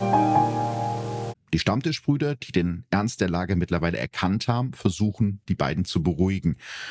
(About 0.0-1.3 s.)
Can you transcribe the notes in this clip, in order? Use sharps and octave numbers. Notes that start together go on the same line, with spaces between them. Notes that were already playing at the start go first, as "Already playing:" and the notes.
Already playing: A#2 G3 G5
D#4 G#5
A#2 G#5